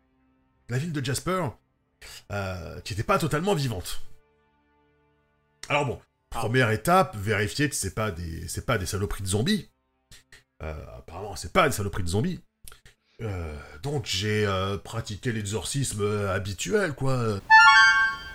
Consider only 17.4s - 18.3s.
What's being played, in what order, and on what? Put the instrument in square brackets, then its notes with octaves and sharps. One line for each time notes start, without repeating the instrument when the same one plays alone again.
[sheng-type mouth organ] A5
F6
C#6
G6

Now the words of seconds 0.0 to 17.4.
la ville de Jasper, euh, qui n'étaient pas totalement vivantes. Alors bon, première étape, vérifier que c'est pas des, c'est pas des saloperies de zombies. Euh, apparemment, c'est pas des saloperies de zombies. Euh, donc j'ai euh, pratiqué l'exorcisme habituel, quoi,